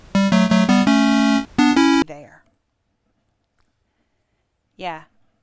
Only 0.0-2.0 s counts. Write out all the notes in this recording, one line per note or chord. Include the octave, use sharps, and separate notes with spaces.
G3
F#3 A3
F#3 A3
G3 B3
A3 C#4
B3 D4
C#4 E4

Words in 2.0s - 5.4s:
there? Yeah,